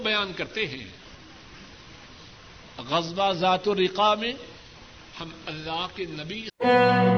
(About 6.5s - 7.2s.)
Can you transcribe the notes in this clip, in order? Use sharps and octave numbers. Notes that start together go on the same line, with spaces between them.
A#2 F#3 B3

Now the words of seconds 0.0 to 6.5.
بیان کرتے ہیں۔ غزبہ ذات الرقا میں ہم اللہ کے نبی